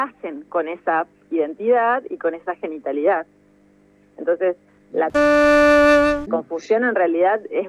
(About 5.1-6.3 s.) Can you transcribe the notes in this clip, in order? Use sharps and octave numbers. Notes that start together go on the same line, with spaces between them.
D4